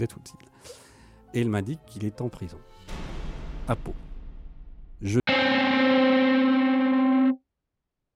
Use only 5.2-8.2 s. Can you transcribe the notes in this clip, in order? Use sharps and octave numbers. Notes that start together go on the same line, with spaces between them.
C4 C#4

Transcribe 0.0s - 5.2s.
être utile? Et elle m'indique qu'il est en prison, à Pau. Je